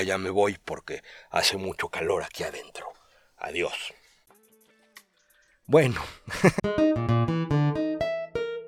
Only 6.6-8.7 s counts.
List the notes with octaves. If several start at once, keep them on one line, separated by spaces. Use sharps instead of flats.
G#3
D#4
A#2
A#2
E3
D3
D#4
E5
A#4